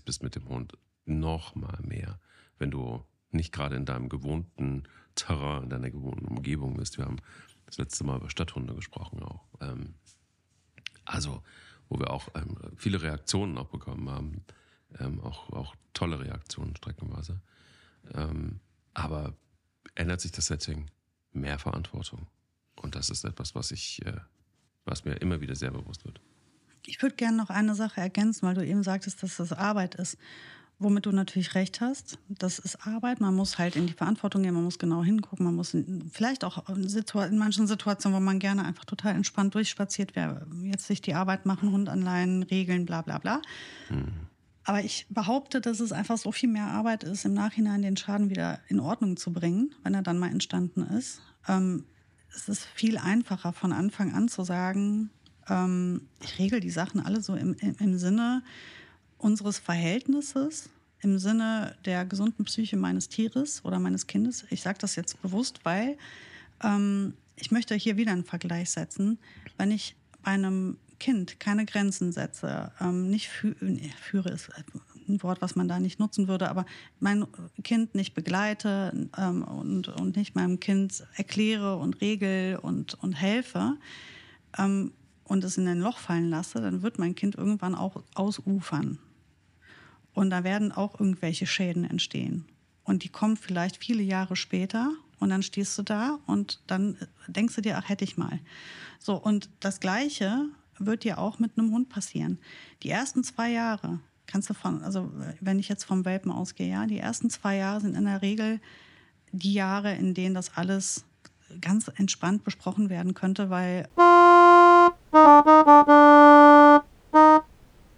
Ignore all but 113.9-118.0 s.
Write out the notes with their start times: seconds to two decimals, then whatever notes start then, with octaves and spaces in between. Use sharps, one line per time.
113.98 F4
115.14 D#4
115.25 D4
115.46 D#4
115.67 D4
115.88 D4
117.14 D#4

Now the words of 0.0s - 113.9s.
bist mit dem Hund, noch mal mehr. Wenn du nicht gerade in deinem gewohnten Terrain, in deiner gewohnten Umgebung bist. Wir haben das letzte Mal über Stadthunde gesprochen auch. Ähm, also, wo wir auch ähm, viele Reaktionen auch bekommen haben. Ähm, auch, auch tolle Reaktionen streckenweise. Ähm, aber ändert sich das Setting, mehr Verantwortung. Und das ist etwas, was ich, äh, was mir immer wieder sehr bewusst wird. Ich würde gerne noch eine Sache ergänzen, weil du eben sagtest, dass das Arbeit ist. Womit du natürlich recht hast, das ist Arbeit. Man muss halt in die Verantwortung gehen, man muss genau hingucken, man muss in, vielleicht auch in, in, manchen Situationen, wo man gerne einfach total entspannt durchspaziert wäre, jetzt sich die Arbeit machen, Hund anleihen, Regeln, bla bla bla. Mhm. Aber ich behaupte, dass es einfach so viel mehr Arbeit ist, im Nachhinein den Schaden wieder in Ordnung zu bringen, wenn er dann mal entstanden ist. Ähm, es ist viel einfacher von Anfang an zu sagen, ähm, ich regel die Sachen alle so im, im, im Sinne unseres Verhältnisses, im Sinne der gesunden Psyche meines Tieres oder meines Kindes. Ich sage das jetzt bewusst, weil ähm, ich möchte hier wieder einen Vergleich setzen. Wenn ich einem Kind keine Grenzen setze, ähm, nicht fü nee, führe ist ein Wort, was man da nicht nutzen würde, aber mein Kind nicht begleite ähm, und, und nicht meinem Kind erkläre und regel und, und helfe ähm, und es in ein Loch fallen lasse, dann wird mein Kind irgendwann auch ausufern. Und da werden auch irgendwelche Schäden entstehen. Und die kommen vielleicht viele Jahre später und dann stehst du da und dann denkst du dir, ach, hätte ich mal. So, und das Gleiche wird dir auch mit einem Hund passieren. Die ersten zwei Jahre kannst du von, also wenn ich jetzt vom Welpen ausgehe, ja, die ersten zwei Jahre sind in der Regel die Jahre, in denen das alles ganz entspannt besprochen werden könnte, weil